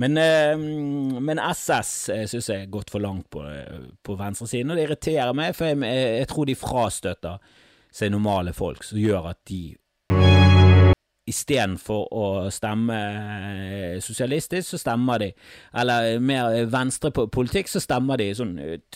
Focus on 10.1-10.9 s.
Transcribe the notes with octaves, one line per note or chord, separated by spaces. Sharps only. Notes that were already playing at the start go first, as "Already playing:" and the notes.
Already playing: F#2 D3 F#3
G#5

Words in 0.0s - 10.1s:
Men, eh, men SS syns jeg er gått for langt på, på venstresiden, og det irriterer meg, for jeg, jeg tror de seg normale folk, som gjør at de